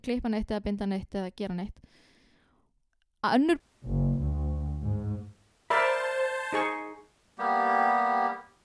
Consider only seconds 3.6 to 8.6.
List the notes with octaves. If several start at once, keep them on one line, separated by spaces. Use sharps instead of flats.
F#1
D2
G#2
A#4 C5 D5 E5 A5 B5
D#4 G#4 C#6
G3 A#3 B3 G4